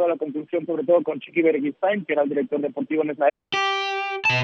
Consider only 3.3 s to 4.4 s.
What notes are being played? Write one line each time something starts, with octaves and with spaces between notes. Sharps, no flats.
G4
B2 A5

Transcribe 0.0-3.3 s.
a la conclusión, sobre todo con Chiqui Bergistain, que era el director deportivo en esa